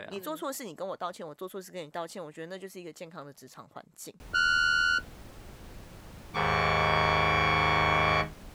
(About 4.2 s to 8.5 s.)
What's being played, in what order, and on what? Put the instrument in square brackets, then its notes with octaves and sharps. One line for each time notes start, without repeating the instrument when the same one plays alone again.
[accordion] F6 F#6
[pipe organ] D#2 G#2 C#6 D6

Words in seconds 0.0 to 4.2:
你做错事，你跟我道歉；我做错事，跟你道歉。我觉得那就是一个健康的职场环境。